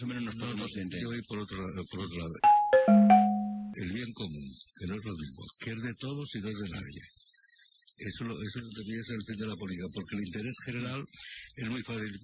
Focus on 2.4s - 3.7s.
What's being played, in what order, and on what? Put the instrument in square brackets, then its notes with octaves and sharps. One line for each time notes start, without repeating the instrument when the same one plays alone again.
[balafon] G#5
C5
G#3
F#5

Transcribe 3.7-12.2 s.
El bien común, que no es lo mismo. Que es de todos y no es de nadie. Eso, lo- eso debería ser el fin de la política, porque el interés general es muy fácil.